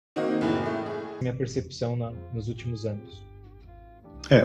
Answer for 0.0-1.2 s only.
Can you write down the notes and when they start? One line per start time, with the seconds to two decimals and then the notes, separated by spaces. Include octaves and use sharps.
0.16 D#3 A#3 C4 F#4 D#5
0.41 F#1 A2 E3 G#3
0.64 A2 A3
0.86 G#4